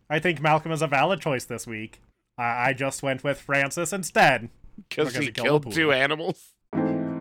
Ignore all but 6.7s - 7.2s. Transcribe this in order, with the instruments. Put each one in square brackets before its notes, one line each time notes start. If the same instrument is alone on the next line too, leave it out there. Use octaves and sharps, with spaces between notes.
[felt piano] G#2 E3 A3 C4